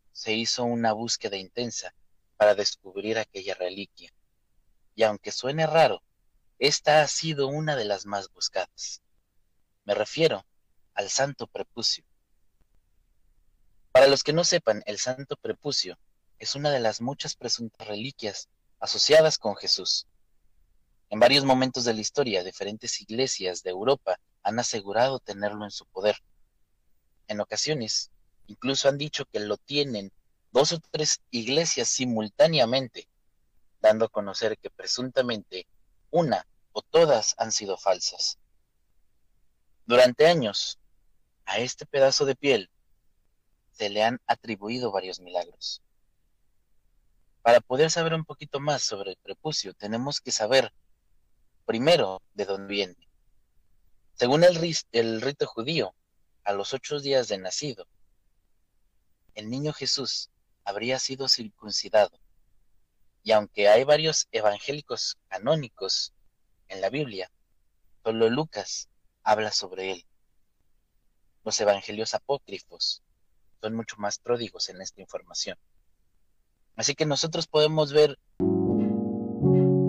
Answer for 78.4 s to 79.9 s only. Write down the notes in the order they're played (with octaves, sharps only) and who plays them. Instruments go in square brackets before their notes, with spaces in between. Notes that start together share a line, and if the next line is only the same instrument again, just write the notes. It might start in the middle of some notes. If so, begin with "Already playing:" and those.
Already playing: [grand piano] G#2 F#3 C#4 E4
A#2 G#3 D#4
C#3 F#3 C#4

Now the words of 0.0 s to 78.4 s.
se hizo una búsqueda intensa para descubrir aquella reliquia, y aunque suene raro, esta ha sido una de las más buscadas. Me refiero al Santo Prepucio. Para los que no sepan, el Santo Prepucio es una de las muchas presuntas reliquias asociadas con Jesús. En varios momentos de la historia, diferentes iglesias de Europa han asegurado tenerlo en su poder. En ocasiones, incluso han dicho que lo tienen dos o tres iglesias simultáneamente, dando a conocer que presuntamente una o todas han sido falsas. Durante años, a este pedazo de piel se le han atribuido varios milagros. Para poder saber un poquito más sobre el prepucio, tenemos que saber primero de dónde viene. Según el, rito judío, a los ocho días de nacido, el niño Jesús habría sido circuncidado. Y aunque hay varios evangélicos canónicos en la Biblia, solo Lucas habla sobre él. Los evangelios apócrifos son mucho más pródigos en esta información. Así que nosotros podemos ver